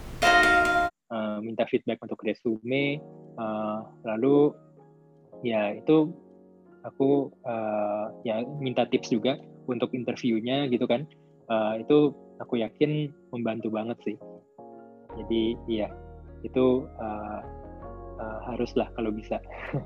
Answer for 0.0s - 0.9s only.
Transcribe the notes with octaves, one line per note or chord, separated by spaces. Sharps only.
D#4 F#4 C5 D#5 F5
F5
F5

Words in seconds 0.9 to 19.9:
uh, minta feedback untuk resume, uh, lalu ya itu aku uh, ya minta tips juga untuk interviewnya gitu kan uh, itu aku yakin membantu banget sih jadi iya itu uh, uh, haruslah kalau bisa